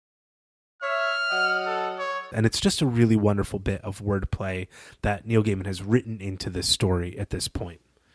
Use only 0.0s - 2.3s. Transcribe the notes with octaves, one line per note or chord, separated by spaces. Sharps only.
C#5 E5 F6
F#3 D#5 F#5
A4
C#5